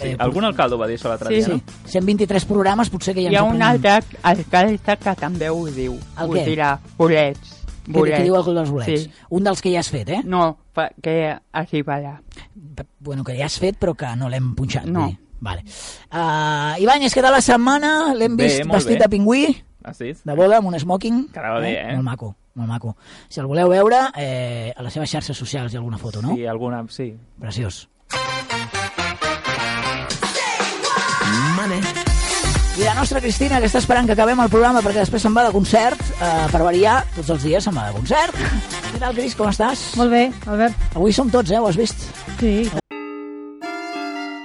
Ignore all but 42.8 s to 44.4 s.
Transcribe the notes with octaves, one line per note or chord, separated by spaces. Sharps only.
D4 G#4 A5
D#4 E4 G4 F5
D4 G4
A#5 B6